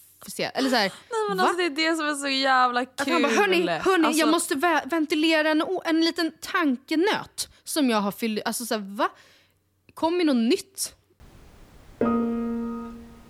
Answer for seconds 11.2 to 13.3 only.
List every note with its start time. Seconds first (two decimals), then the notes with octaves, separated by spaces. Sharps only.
12.01 A#3 D#6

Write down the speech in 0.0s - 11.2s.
officiellt. Eller så här, Nej, men alltså, det är det som är så jävla kul. Att man bara, hörni, hörni Alltså, jag måste vä- ventilera en, en liten tankenöt som jag har fyllt. Alltså så här, va? Kom med något nytt.